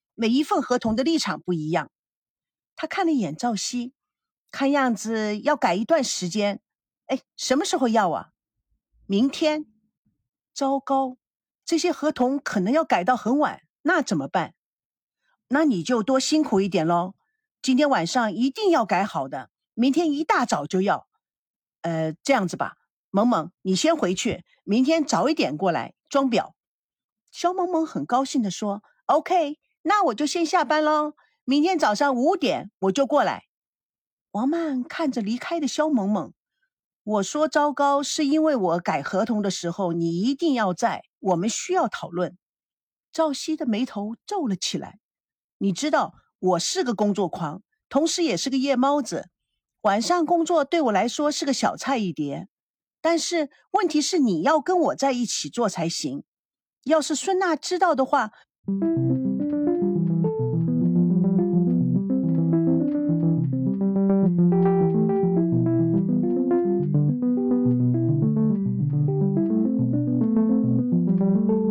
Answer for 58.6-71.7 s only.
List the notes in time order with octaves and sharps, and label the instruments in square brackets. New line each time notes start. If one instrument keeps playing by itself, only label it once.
[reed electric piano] G3
E4
C3
C4
G3
D4
D4
F4
G3
E3
E3
A4
B2
E3
B3
F3
F3
G3
G3
F4
F3
B3
C3
G3
C4
E3
E3
E4
C4
D4
D4
E3
E3
C3
C4
G3
G3
G3
G3
F3
F3
G4
G4
E3
A3
G4
F3
E4
B2
E4
E3
G3
B3
F4
C4
F4
G3
D3
D3
B3
B3
G4
B3
B2
B2
E4
D3
A3
A3
G3
B2
D3
D3
G4
G3
E4
A3
C4
B2
D4
B3
A3
A3
C4
B2
B3
F3
G3
G3
A3
A4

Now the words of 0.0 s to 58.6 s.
每一份合同的立场不一样。他看了一眼赵熙，看样子要改一段时间。哎，什么时候要啊？明天？糟糕，这些合同可能要改到很晚，那怎么办？那你就多辛苦一点喽。今天晚上一定要改好的，明天一大早就要。呃，这样子吧，萌萌，你先回去，明天早一点过来装裱。肖萌萌很高兴的说：“OK，那我就先下班喽，明天早上五点我就过来。” 王曼看着离开的肖萌萌，我说：“糟糕，是因为我改合同的时候你一定要在，我们需要讨论。”赵熙的眉头皱了起来。你知道我是个工作狂，同时也是个夜猫子。晚上工作对我来说是个小菜一碟，但是问题是你要跟我在一起做才行。要是孙娜知道的话，